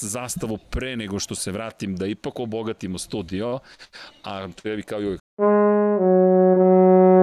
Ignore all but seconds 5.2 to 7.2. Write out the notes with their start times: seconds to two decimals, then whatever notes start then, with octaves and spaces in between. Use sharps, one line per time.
5.39 G#3
5.97 F#3
6.56 F#3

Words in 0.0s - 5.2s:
zastavu pre nego što se vratim, da ipak obogatimo studio, a tebi kao i uvijek